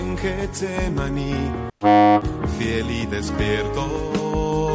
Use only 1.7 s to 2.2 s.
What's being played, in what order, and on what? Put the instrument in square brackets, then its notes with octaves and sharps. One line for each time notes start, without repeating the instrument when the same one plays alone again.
[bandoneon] G#2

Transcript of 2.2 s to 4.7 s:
fiel y despierto.